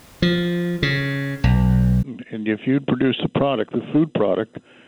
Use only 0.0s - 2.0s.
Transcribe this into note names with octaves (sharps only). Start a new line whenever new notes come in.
F3
C#3
B1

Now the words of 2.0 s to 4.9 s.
And, if you'd produce the product, the food product,